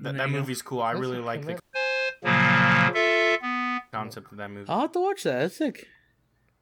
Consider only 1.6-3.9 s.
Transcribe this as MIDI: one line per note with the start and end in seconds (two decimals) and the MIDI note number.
1.74 2.08 72
1.74 2.08 80
2.24 2.87 46
2.24 2.87 49
2.24 2.87 53
2.24 2.87 54
2.24 2.87 58
2.94 3.34 65
2.94 3.34 69
2.94 3.34 76
3.42 3.77 59